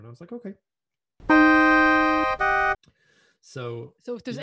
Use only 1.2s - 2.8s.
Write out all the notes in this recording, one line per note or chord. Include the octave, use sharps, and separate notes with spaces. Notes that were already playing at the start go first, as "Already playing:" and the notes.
D#4 C5 D#5 G5
G4 D#5 F#5